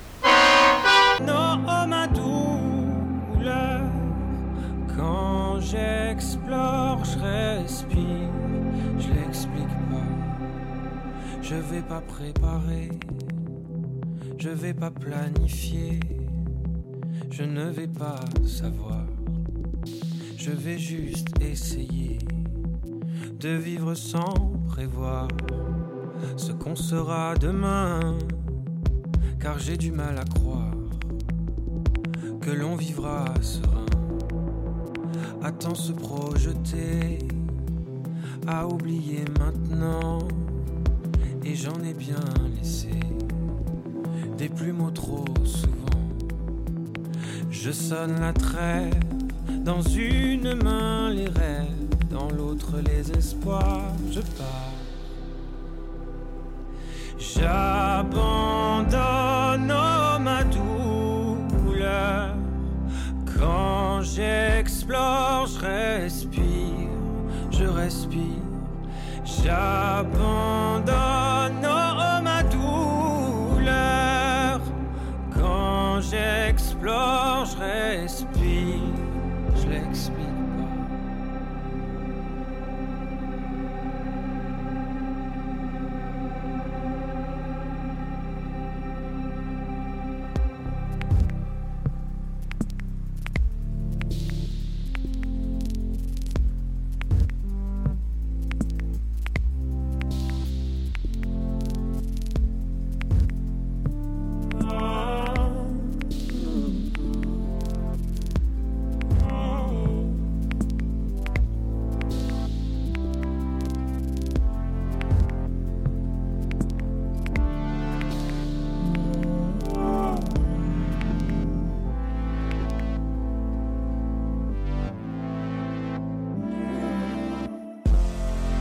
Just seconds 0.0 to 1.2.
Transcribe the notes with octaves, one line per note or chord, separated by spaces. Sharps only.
B3 C4 D#4 B4 C#5 C6
G4 B4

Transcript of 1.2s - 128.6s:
ma douleur. Quand j'explore, je respire, je l'explique pas. Je vais pas préparer, je vais pas planifier, je ne vais pas savoir. Je vais juste essayer de vivre sans prévoir ce qu'on sera demain, car j'ai du mal à croire que l'on vivra serein à tant se projeter, à oublier maintenant. Et j'en ai bien laissé des plumeaux trop souvent. Je sonne la trêve, dans une main les rêves, dans l'autre les espoirs, je pars. J'abandonne ma douleur quand j'explore, je respire, je respire. J'abandonne ma douleur. Quand j'explore, j'explore, je respire, je l'explique